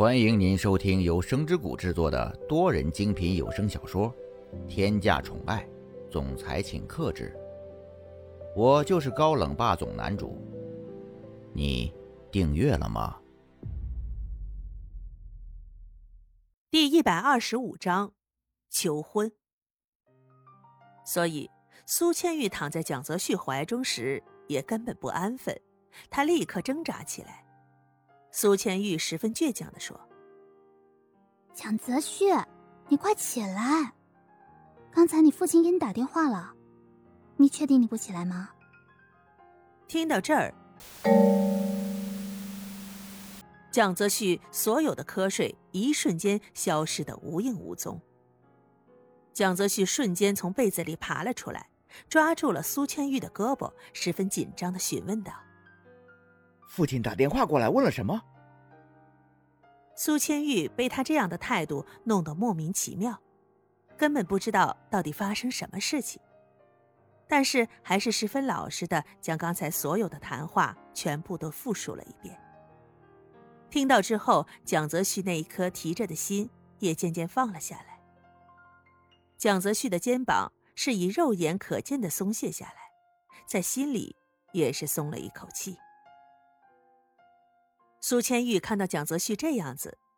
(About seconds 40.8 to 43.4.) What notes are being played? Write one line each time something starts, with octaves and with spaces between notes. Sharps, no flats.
F3 G3 A3 A#4 C#5 D5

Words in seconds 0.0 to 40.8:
欢迎您收听由声之谷制作的多人精品有声小说《天价宠爱总裁请克制》，我就是高冷霸总男主。你订阅了吗？第一百二十五章，求婚。所以，苏千玉躺在蒋泽旭怀中时，也根本不安分，他立刻挣扎起来。苏千玉十分倔强的说：“蒋泽旭，你快起来！刚才你父亲给你打电话了，你确定你不起来吗？”听到这儿，